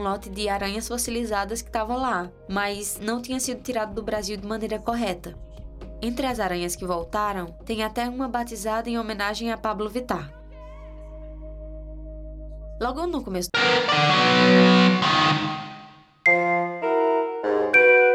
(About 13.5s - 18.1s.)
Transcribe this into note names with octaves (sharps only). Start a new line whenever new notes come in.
B3 A#4
D5 F#5
F#3 B3
C#2 D#3
F3 C7
E4 F#4 A#4
D#2 G#2
F#4 B4 G6 D7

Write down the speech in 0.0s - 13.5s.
lote de aranhas fossilizadas que estava lá, mas não tinha sido tirado do Brasil de maneira correta. Entre as aranhas que voltaram, tem até uma batizada em homenagem a Pablo Vittar. Logo no começo